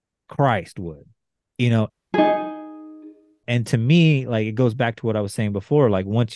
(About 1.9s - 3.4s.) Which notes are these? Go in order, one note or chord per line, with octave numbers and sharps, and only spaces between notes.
D#4 G#4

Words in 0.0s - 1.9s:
Christ would, you know.